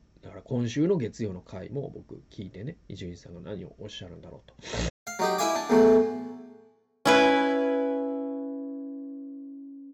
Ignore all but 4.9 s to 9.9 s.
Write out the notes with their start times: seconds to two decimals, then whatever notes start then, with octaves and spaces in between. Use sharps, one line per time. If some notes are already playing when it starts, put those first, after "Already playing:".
5.07 F5
5.19 F#3 D#4 G4
5.38 E4 B4 E5 F5 G#5 D6
5.55 D4
5.70 E2 A2 F#3
7.05 C#4 E4 B4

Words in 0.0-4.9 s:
だから今週の月曜の回も僕聞いてね、伊集院さんが何をおっしゃるんだろうと。